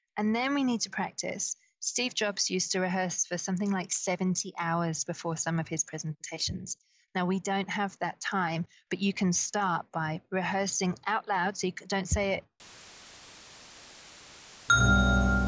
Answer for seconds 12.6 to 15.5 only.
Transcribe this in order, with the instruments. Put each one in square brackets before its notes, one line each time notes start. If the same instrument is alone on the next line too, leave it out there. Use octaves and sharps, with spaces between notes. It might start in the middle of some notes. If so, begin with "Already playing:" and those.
[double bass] B1 G2 [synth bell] F6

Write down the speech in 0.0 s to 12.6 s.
and then we need to practice. Steve Jobs used to rehearse for something like 70 hours before some of his presentations. Now, we don't have that time, but you can start by rehearsing out loud. So you don't say it